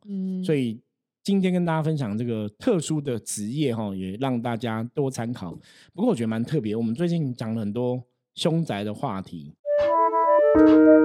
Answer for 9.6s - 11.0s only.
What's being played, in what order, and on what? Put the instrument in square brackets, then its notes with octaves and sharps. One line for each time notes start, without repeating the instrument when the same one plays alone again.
[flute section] D5
E4
A4
E4
D5
A4
[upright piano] D#4 [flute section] A#4
[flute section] A#4
D#5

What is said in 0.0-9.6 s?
嗯，所以今天跟大家分享这个特殊的职业哈，也让大家多参考。不过我觉得蛮特别，我们最近讲了很多凶宅的话题。